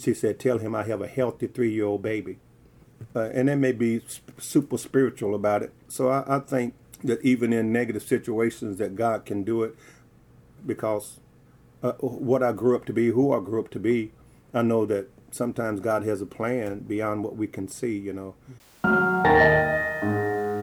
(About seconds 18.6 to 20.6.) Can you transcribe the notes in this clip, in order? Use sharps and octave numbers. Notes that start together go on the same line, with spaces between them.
F#3 F6
D#2 A#4 G5 A6 A#6
D#5
G#2